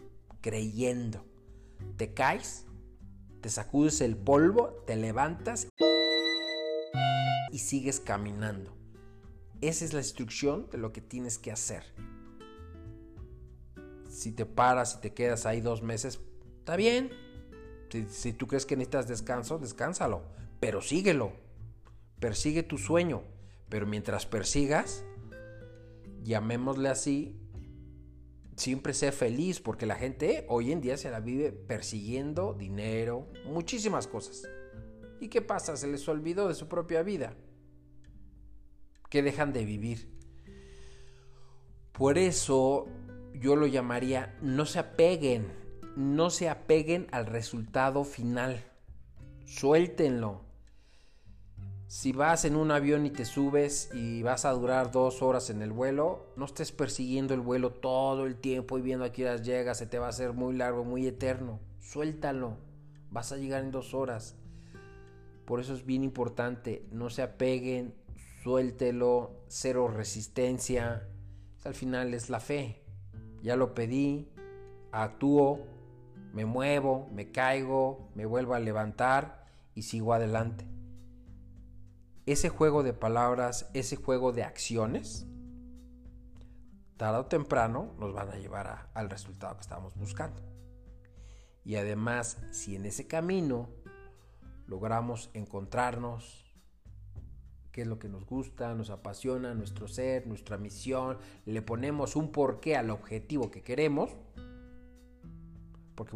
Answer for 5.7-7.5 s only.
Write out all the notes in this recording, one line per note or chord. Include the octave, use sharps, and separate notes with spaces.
E4 A#4 D#5 B6
C3 F5 F#5